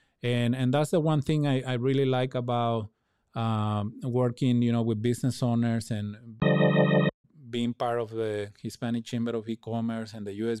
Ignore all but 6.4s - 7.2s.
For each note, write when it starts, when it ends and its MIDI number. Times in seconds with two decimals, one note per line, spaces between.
6.42 7.09 50
6.42 7.09 53
6.42 7.09 55
6.42 7.09 75